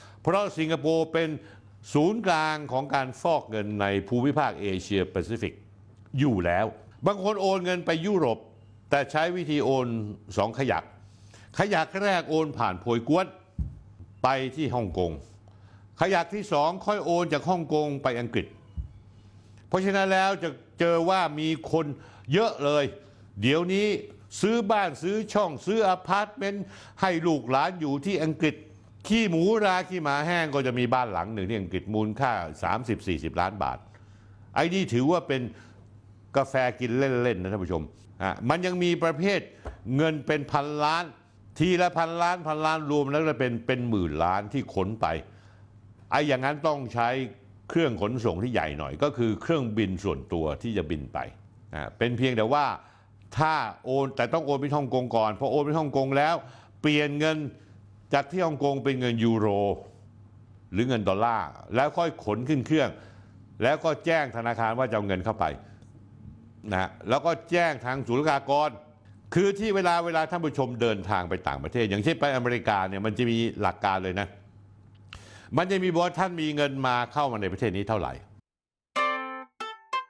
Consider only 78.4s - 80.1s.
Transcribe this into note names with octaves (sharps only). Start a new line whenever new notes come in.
C4 A4 D5
A4
C5